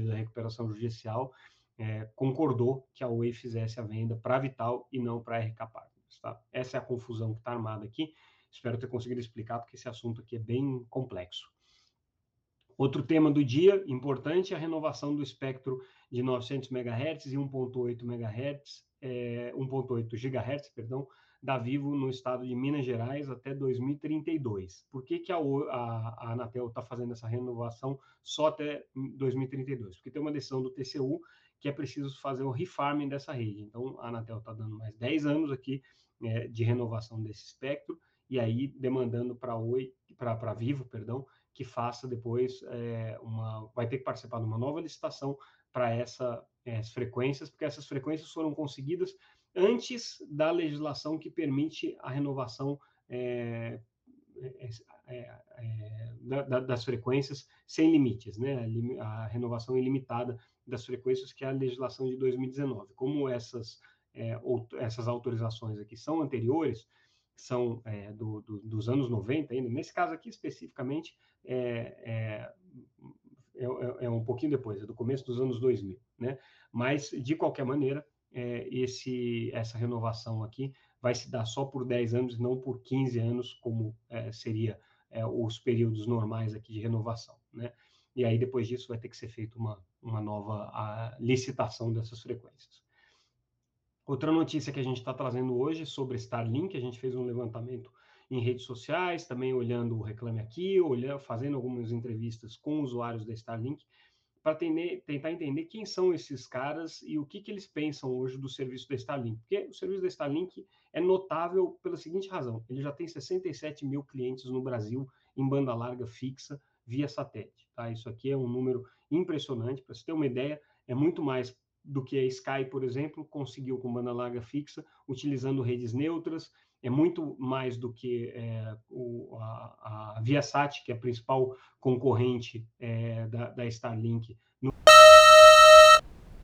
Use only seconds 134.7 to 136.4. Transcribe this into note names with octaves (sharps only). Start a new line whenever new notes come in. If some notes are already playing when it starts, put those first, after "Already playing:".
D#5 E6